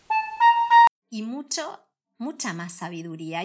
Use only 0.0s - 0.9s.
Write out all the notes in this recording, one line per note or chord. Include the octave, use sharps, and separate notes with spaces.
A5
A#5
A#5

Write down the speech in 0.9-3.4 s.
y mucho, mucha más sabiduría.